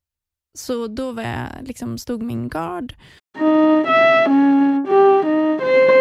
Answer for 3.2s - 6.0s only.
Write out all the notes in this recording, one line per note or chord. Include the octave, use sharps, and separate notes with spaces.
D#4
E5
C#4
G4
D#4
C5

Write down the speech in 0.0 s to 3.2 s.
så då var jag, liksom, stod min gard